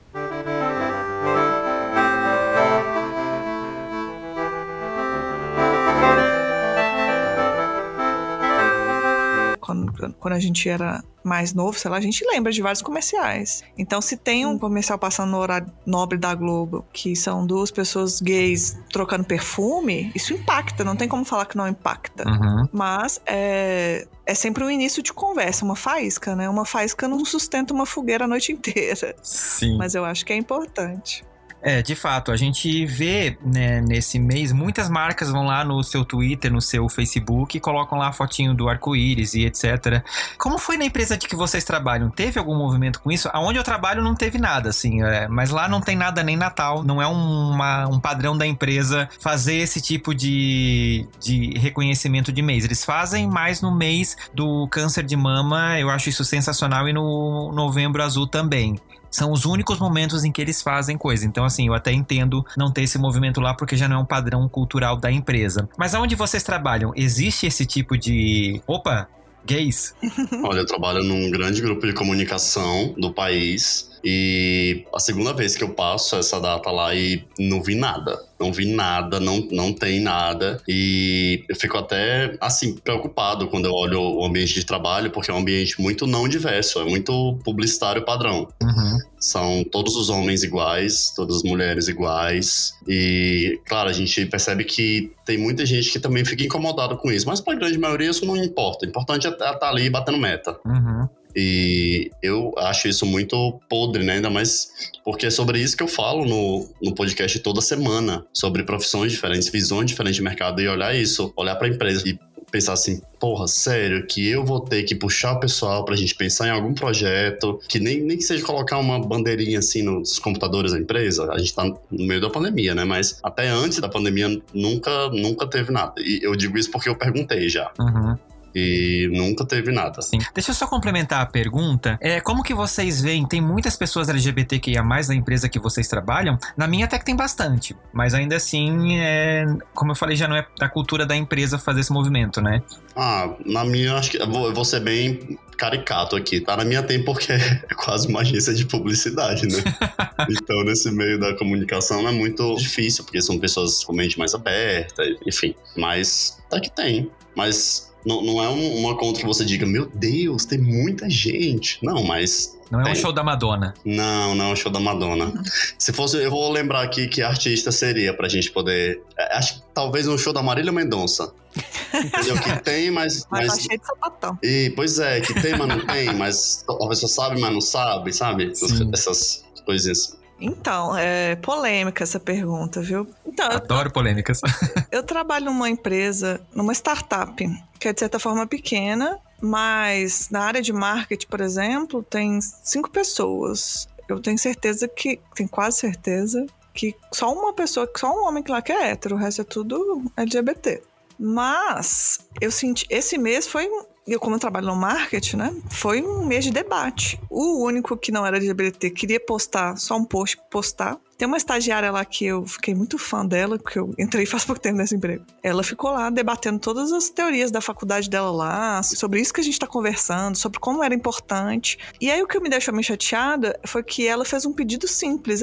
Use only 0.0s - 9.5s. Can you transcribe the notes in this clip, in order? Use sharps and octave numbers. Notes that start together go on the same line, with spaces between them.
D3 G4
D3 E4
D3 E4
C4 A4
G4
G2 E4
G2 G4
G2
D3
C5
G3 E4 A4
G3
C4
A2
C4 G4 C5
A2
G3
A2
C3 E4 A4
A3
G4
A3
E4
C3
C3
A3
A3
C3
A3
A3
E3
E3
E3 G4
E3
E3
A3
C4
D2
D2
D3
C4 E4
C4 G4
D2 E4 A4
A4
C4 G4 C5
C4 D5 G5
E3
E3
A3
A3 E5 A5
C4
A5
E3 D5 G5
G2
C4 A4 D5
E3
E4 A4
G3
E3 G4
C4 E4 A4
E3
E3
C4 E5
D5
A2 G4 C5
A2
C4
C4
C4
A2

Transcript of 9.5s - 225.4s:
Quando, quando a gente era mais novo, sei lá, a gente lembra de vários comerciais. Então, se tem um comercial passando no horário nobre da Globo, que são duas pessoas gays trocando perfume, isso impacta, não tem como falar que não impacta. Uhum. Mas é, é sempre um início de conversa, uma faísca, né? Uma faísca não sustenta uma fogueira a noite inteira. Sim. Mas eu acho que é importante. É, de fato, a gente vê né, nesse mês muitas marcas vão lá no seu Twitter, no seu Facebook e colocam lá a fotinho do arco-íris e etc. Como foi na empresa de que vocês trabalham? Teve algum movimento com isso? Aonde eu trabalho não teve nada, assim, é, mas lá não tem nada nem Natal, não é uma, um padrão da empresa fazer esse tipo de, de reconhecimento de mês. Eles fazem mais no mês do câncer de mama, eu acho isso sensacional, e no novembro azul também são os únicos momentos em que eles fazem coisa. Então, assim, eu até entendo não ter esse movimento lá porque já não é um padrão cultural da empresa. Mas aonde vocês trabalham, existe esse tipo de. Opa! Gays? Olha, eu trabalho num grande grupo de comunicação do país E a segunda vez que eu passo essa data lá e não vi nada. Não vi nada, não, não tem nada. E eu fico até, assim, preocupado quando eu olho o ambiente de trabalho, porque é um ambiente muito não diverso, é muito publicitário padrão. Uhum. São todos os homens iguais, todas as mulheres iguais. E, claro, a gente percebe que tem muita gente que também fica incomodada com isso. Mas para a grande maioria isso não importa. O importante é estar tá ali batendo meta. Uhum. E eu acho isso muito podre, né? Ainda mais porque é sobre isso que eu falo no, no podcast toda semana. Sobre profissões diferentes, visões diferentes de mercado. E olhar isso, olhar para a empresa e pensar assim, porra, sério, que eu vou ter que puxar o pessoal pra gente pensar em algum projeto, que nem, nem que seja colocar uma bandeirinha assim nos computadores da empresa. A gente tá no meio da pandemia, né? Mas até antes da pandemia nunca, nunca teve nada. E eu digo isso porque eu perguntei já. Uhum e nunca teve nada. Sim. Deixa eu só complementar a pergunta. É, como que vocês veem? Tem muitas pessoas LGBTQIA na empresa que vocês trabalham? Na minha até que tem bastante, mas ainda assim, é, como eu falei, já não é da cultura da empresa fazer esse movimento, né? Ah, na minha, acho que eu vou, eu vou ser bem caricato aqui, tá? Na minha tem porque é quase uma agência de publicidade, né? então, nesse meio da comunicação é muito difícil, porque são pessoas com mente mais aberta, enfim. Mas tá que tem. Mas não, não é um, uma conta que você diga, meu Deus, tem muita gente. Não, mas não é um show da Madonna. Não, não é um show da Madonna. Se fosse, eu vou lembrar aqui que artista seria pra gente poder. É, acho que talvez um show da Marília Mendonça. Entendeu? Que tem, mas. Mas, mas... Tá cheio de sapatão. E, pois é, que tem, mas não tem, mas a pessoa sabe, mas não sabe, sabe? Sim. Essas coisinhas. Então, é polêmica essa pergunta, viu? Então, Adoro eu, polêmicas. eu trabalho numa empresa, numa startup, que é de certa forma pequena, mas na área de marketing, por exemplo, tem cinco pessoas. Eu tenho certeza que, tenho quase certeza, que só uma pessoa, só um homem que lá que é hétero, o resto é tudo LGBT. Mas eu senti, esse mês foi eu como eu trabalho no marketing, né, foi um mês de debate. O único que não era LGBT queria postar só um post, postar. Tem uma estagiária lá que eu fiquei muito fã dela, porque eu entrei faz pouco tempo nesse emprego. Ela ficou lá debatendo todas as teorias da faculdade dela lá, sobre isso que a gente tá conversando, sobre como era importante. E aí o que me deixou meio chateada foi que ela fez um pedido simples.